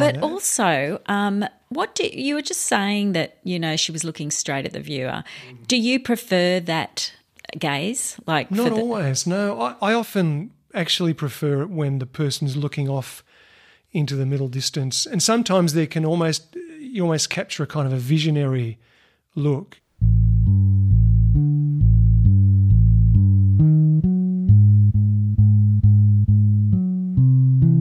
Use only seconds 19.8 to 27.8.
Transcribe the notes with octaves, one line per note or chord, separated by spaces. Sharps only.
A1
G2
A1
D3
A1
G2
A1
G2
D#3
F#3
G#2
G#2
G#2
G#2
G#2
F#3
C3
E3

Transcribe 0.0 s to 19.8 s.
But that. also, um, what do you were just saying that you know she was looking straight at the viewer? Do you prefer that gaze, like Not the, always. No, I, I often actually prefer it when the person's looking off into the middle distance, and sometimes there can almost you almost capture a kind of a visionary look.